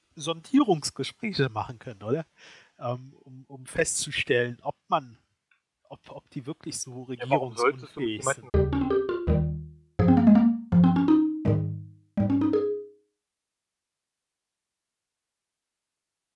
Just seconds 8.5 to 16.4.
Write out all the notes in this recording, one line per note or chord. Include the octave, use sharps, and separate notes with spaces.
D#2 C#3 G3 G4
C#4
C4
G4
F4
D#2 D#3 G3
G2 F3 G#4
C4
A#3
G#3
A#3
G2 F3
C4
C#4
D#4
G#2 D#3 G3
G#2 G3
C#4
D#4
G#4